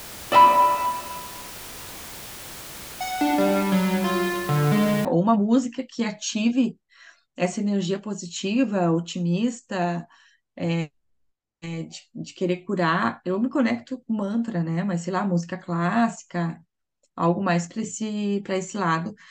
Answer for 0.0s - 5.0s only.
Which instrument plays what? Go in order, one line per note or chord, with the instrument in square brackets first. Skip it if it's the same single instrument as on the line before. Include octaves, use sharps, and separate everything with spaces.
[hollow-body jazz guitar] D5 E5 F5 B5
[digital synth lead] F#5
D4
G3
F#3
F4
D3
G#3